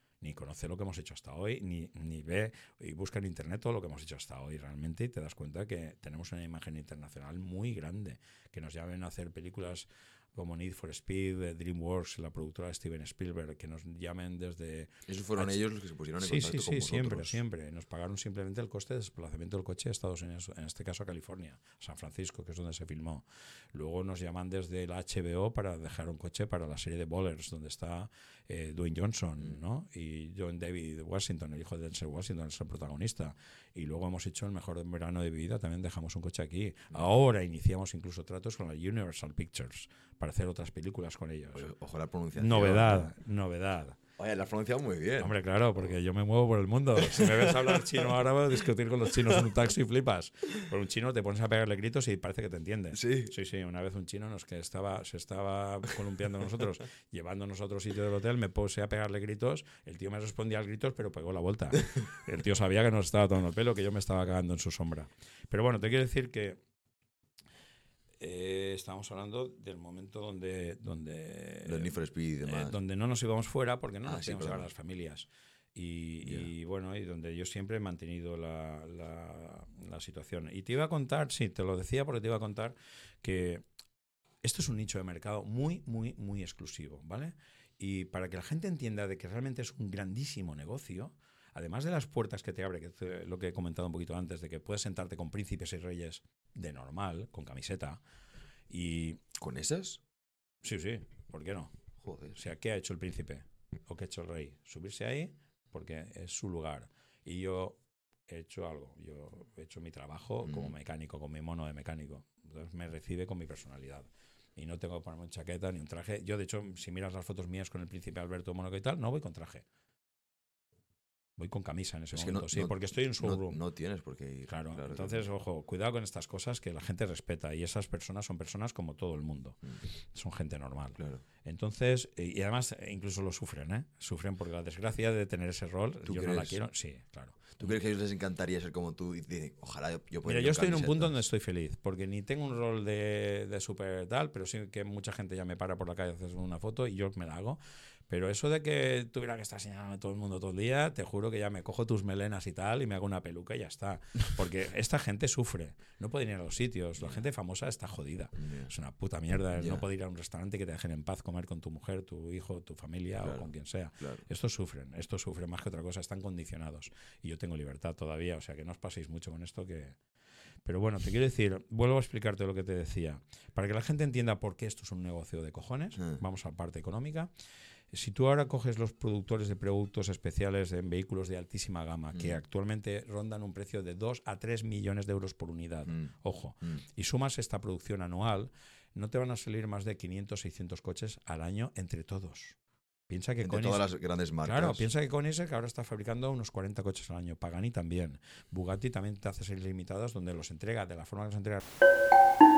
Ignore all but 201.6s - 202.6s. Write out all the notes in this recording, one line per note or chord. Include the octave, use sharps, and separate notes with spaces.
C#5
G5
D#4